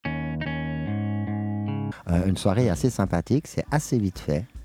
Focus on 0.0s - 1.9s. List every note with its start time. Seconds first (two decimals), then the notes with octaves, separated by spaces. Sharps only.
0.05 D#2 C#4
0.41 D#4
0.46 D#2 C#4
0.87 G#2
1.27 G#2
1.68 C#3